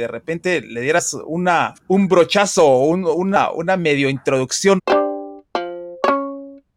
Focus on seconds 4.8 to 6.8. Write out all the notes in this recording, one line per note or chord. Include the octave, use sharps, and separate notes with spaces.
D4 G4 C5
F3
C#4 C#5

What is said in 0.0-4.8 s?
de repente le dieras una, un brochazo, una, una medio introducción